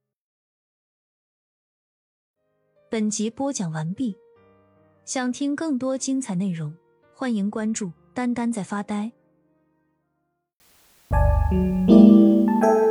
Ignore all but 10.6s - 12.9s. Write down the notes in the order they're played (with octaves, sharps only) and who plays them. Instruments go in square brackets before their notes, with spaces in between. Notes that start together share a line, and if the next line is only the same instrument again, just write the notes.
[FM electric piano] G1 D2 D5 G#5 A5
F#3
G#3 A#3 E4 G4 D5
A5
A4 E5 G5 G#5